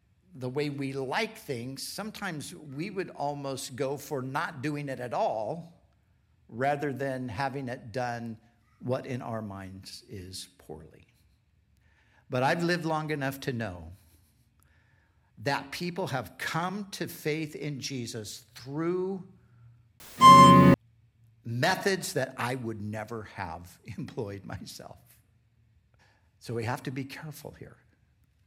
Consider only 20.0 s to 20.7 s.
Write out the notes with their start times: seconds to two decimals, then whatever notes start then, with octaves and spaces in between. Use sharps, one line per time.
20.22 F2 C#3 F#3 B3 C6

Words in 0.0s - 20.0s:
the way we like things, sometimes we would almost go for not doing it at all rather than having it done what in our minds is poorly. But I've lived long enough to know that people have come to faith in Jesus through